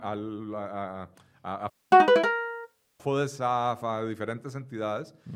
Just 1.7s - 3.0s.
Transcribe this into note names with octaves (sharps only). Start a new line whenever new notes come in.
F#4
D#4
B4
E4
A#4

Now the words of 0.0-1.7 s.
al, a, a,